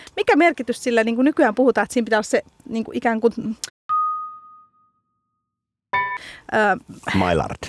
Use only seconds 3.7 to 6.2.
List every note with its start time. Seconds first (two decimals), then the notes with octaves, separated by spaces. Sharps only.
3.89 D#6
5.93 B5 A6 C#7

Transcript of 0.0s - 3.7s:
mikä merkitys sillä, niin kuin nykyään puhutaan, että siinä pitää olla se niin kuin ikään kuin...